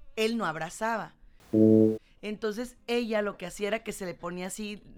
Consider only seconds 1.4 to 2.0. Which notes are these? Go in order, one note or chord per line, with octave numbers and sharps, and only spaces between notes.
A2